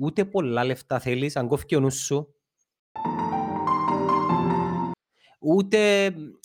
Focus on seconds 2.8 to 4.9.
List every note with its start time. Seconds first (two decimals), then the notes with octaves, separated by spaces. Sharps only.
2.96 A5
3.05 G1 F2 D#3 A3 A#5
3.19 A#5
3.32 G5
3.46 G1 G2 D#3
3.56 A#5
3.67 C6
3.88 G2 D#3 G3 C4 D#4 A#5
4.09 C6
4.29 G1 F2 C3 F3 C4 A5
4.50 A#5
4.71 F3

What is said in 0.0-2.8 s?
Ούτε πολλά λεφτά θέλεις, αν κόφει ο νους σου,